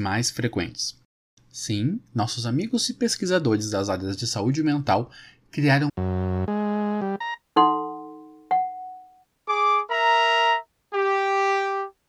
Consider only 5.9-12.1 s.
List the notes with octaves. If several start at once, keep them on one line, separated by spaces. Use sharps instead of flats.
F#2
G#3
G3
A#5
D#4 A4 F#5 C6
F#5
G#4 D6
A#4 E5 A#5
G4